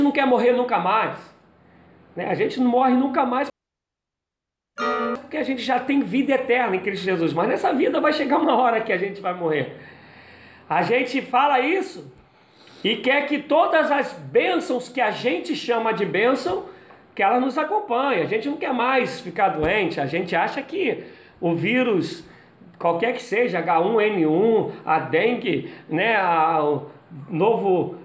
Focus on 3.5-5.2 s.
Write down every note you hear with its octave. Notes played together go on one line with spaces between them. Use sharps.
A#3 B3 A4 D5 D#6 F6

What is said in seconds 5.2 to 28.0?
porque a gente já tem vida eterna em Cristo Jesus. Mas nessa vida vai chegar uma hora que a gente vai morrer. A gente fala isso e quer que todas as bênçãos que a gente chama de bênção, que ela nos acompanhe. A gente não quer mais ficar doente. A gente acha que o vírus qualquer que seja, H1N1, a dengue, né, a, o novo